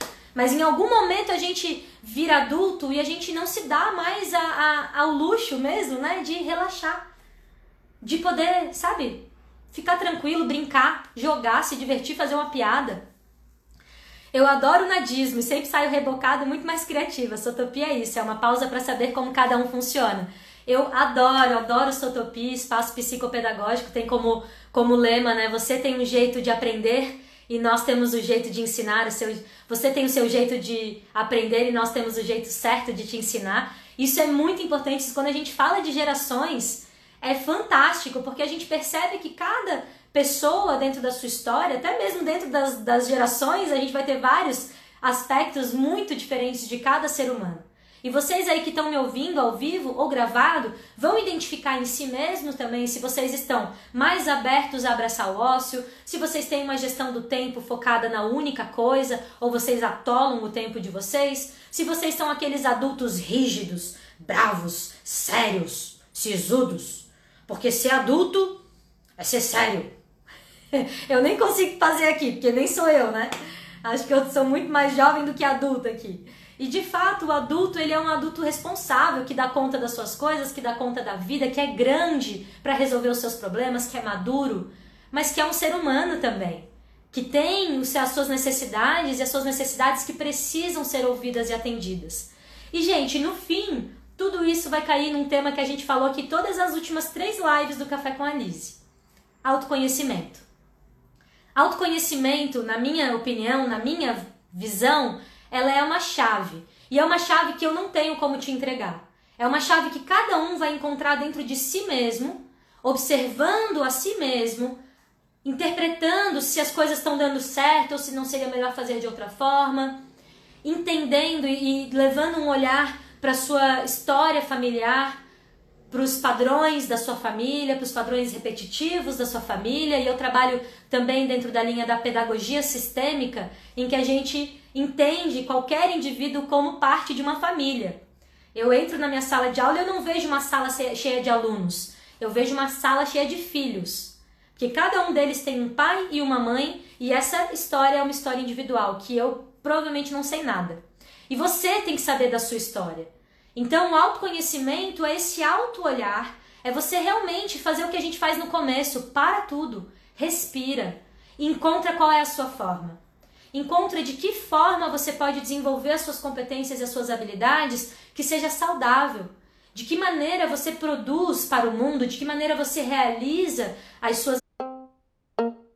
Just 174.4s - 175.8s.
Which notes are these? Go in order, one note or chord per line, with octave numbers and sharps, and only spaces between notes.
C4
A#3